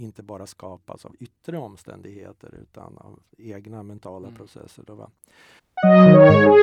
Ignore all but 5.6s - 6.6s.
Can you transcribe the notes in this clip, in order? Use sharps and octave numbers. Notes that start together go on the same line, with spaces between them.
F#5
F#3 D#5
D#3
C#5
G#2
G#4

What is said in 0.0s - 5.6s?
inte bara skapas av yttre omständigheter utan av egna mentala mm. processer. Då, va?